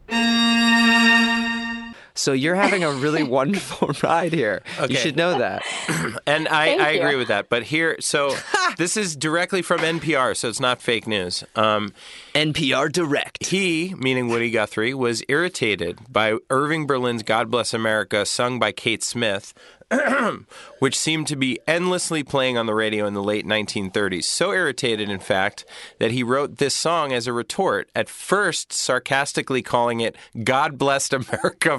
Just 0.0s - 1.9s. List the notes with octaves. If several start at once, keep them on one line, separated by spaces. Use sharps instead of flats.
A#3 A#5